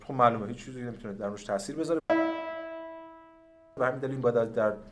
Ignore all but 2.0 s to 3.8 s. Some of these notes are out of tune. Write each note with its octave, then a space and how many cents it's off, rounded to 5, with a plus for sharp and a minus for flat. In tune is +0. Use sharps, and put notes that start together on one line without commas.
E4 -15